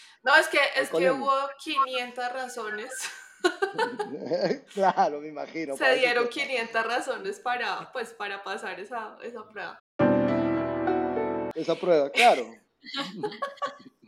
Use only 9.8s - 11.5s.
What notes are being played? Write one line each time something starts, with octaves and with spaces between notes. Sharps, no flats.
E2 B2 G3 C4 D4
E4
E4
F#4
A4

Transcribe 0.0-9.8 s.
No, es que, es que hubo 500 razones. claro, me imagino. Se dieron fue 500 razones para, pues, para pasar esa, esa prueba.